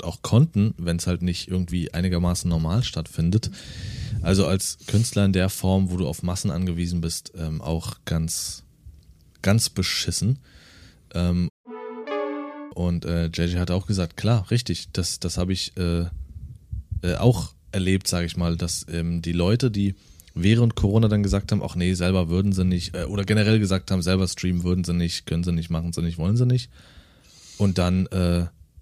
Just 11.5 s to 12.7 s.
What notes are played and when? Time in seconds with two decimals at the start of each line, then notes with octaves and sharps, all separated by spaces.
11.68 B3 A4
12.07 D4 G#4 C#5 D5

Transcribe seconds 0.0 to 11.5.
auch konnten, wenn es halt nicht irgendwie einigermaßen normal stattfindet. Also als Künstler in der Form, wo du auf Massen angewiesen bist, ähm, auch ganz, ganz beschissen. Ähm,